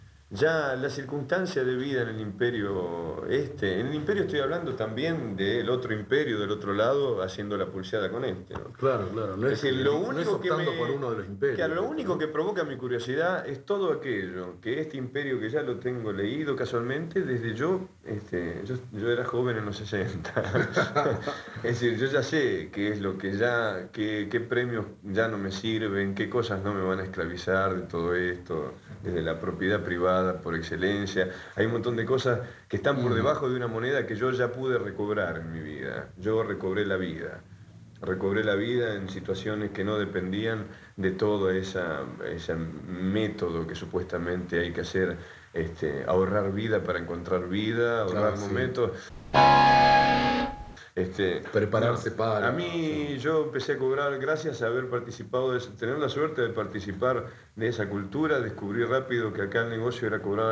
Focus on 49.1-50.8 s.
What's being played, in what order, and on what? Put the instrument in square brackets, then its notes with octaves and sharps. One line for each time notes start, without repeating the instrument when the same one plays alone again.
[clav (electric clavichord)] C#2 [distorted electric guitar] B3 C#4 [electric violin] G#5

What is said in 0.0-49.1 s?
Ya la circunstancia de vida en el imperio este, en el imperio estoy hablando también del otro imperio del otro lado haciendo la pulseada con este. ¿no? Claro, claro. No Es decir, lo no es único que me- por uno de los imperios. Claro, lo único que provoca mi curiosidad es todo aquello, que este imperio que ya lo tengo leído casualmente desde yo, este, yo, yo era joven en los 60. es decir, yo ya sé qué es lo que ya, qué, qué premios ya no me sirven, qué cosas no me van a esclavizar de todo esto, desde la propiedad privada por excelencia. Hay un montón de cosas que están por debajo de una moneda que yo ya pude recobrar en mi vida. Yo recobré la vida recobré la vida en situaciones que no dependían de todo esa, ese método que supuestamente hay que hacer, este, ahorrar vida para encontrar vida, ahorrar Claro, sí. momentos.